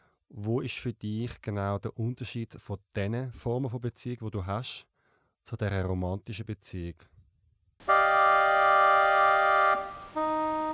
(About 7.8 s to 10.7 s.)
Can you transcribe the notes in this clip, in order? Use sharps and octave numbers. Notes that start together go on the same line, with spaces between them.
G4 D5 D#5 F5
D#4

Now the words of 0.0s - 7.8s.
Wo ist für dich genau der Unterschied von diesen Formen von Beziehung, die du hast, zu dieser romantischen Beziehung?